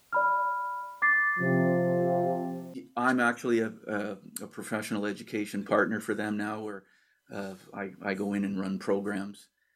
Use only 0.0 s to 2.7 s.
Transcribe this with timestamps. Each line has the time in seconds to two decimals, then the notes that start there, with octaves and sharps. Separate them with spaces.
0.13 D5 B5 F6
1.02 D6 A6 C7
1.39 C3 F3